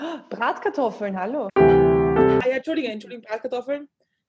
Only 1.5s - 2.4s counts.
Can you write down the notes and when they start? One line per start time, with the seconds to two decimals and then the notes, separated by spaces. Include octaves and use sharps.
1.56 D2 C3 E3 G3 G4
2.16 C3 G3 A4